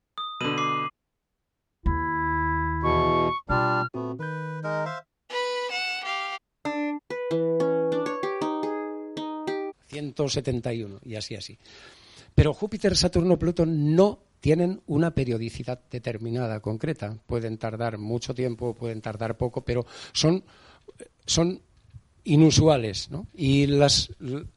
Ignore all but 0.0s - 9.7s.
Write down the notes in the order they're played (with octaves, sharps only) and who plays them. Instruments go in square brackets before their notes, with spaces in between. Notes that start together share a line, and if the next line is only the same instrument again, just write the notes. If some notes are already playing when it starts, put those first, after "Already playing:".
[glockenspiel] D#6
[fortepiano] B2 D3 [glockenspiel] D#7 F#7
[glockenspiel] D6 C7
[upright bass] D#2 [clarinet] E4
[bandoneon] E2 B2 [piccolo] C#6
[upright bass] B2 [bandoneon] G3 D4 [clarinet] F4 [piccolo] F6
[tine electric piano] A#2 C4 F#4 [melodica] A3 B3
[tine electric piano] D#3 G6 [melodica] B4
[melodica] G#3 D#4 A#4
C5 E5 F5
[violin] B4 B5
F#5 E7
G4 F5
[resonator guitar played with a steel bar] D4
[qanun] B4
E3
C#4
D4
C#5
G4
D#4
G#4
D#4
G4